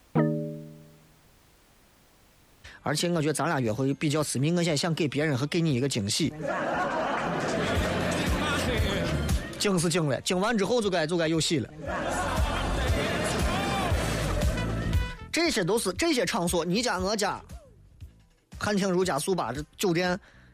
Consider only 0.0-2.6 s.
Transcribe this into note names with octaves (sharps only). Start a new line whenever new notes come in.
D#3 A#3 D#4 G#4 D5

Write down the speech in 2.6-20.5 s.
而且我觉得咱俩约会比较私密，我现在想给别人和给你一个惊喜。惊是惊了，惊完之后就该就该有喜了。这些都是这些场所，你家我家，汉庭如家速吧这酒店，